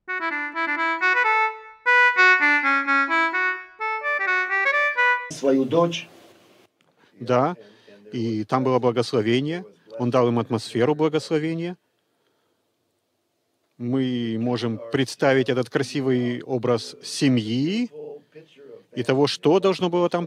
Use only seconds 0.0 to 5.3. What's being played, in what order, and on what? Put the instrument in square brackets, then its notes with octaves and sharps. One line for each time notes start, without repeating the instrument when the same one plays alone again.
[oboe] F#4
E4
D4
E4
D4
E4
F#4
B4
A4
B4
F#4
D4
C#4
C#4
E4
F#4
A4
D5
G4
F#4
G4
C#5
D5
B4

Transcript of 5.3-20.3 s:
свою дочь. Да, и там было благословение. Он дал им атмосферу благословения. Мы можем представить этот красивый образ семьи и того, что должно было там